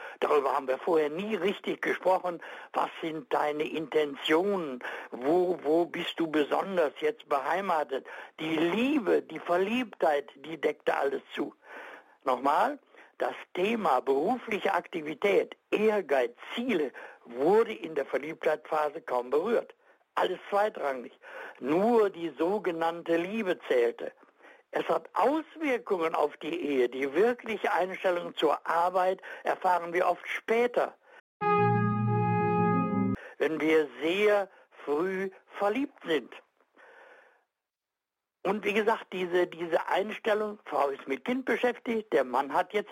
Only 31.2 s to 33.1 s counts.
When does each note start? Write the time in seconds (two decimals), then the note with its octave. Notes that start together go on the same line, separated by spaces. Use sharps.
31.41 F3 G#4
31.58 A#2
31.74 G#3
31.92 A#2
32.08 F3 G#4
32.25 A2
32.41 F3
32.57 A2
32.74 C4
32.90 G3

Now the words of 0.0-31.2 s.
Darüber haben wir vorher nie richtig gesprochen. Was sind deine Intentionen? Wo, wo bist du besonders jetzt beheimatet? Die Liebe, die Verliebtheit, die deckte alles zu. Nochmal, das Thema berufliche Aktivität, Ehrgeiz, Ziele wurde in der Verliebtheitsphase kaum berührt. Alles zweitrangig. Nur die sogenannte Liebe zählte. Es hat Auswirkungen auf die Ehe. Die wirkliche Einstellung zur Arbeit erfahren wir oft später,